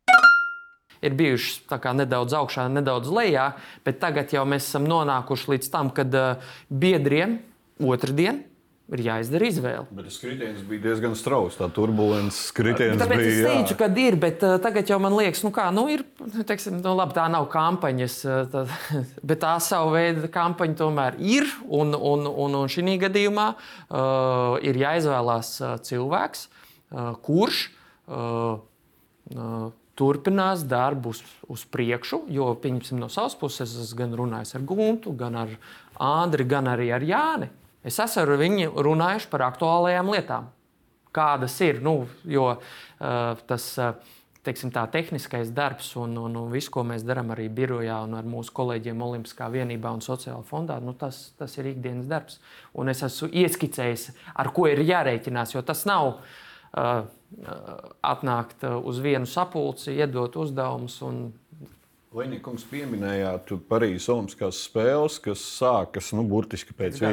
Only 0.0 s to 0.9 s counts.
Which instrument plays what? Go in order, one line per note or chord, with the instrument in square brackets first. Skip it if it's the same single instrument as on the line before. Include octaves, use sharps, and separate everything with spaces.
[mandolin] F#5
F6
D#6
F6